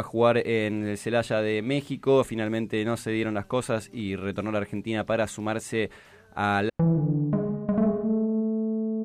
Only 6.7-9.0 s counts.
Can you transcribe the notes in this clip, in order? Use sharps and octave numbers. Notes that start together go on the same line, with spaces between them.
E3
D3
G#3
G#3
A3
G#3
A3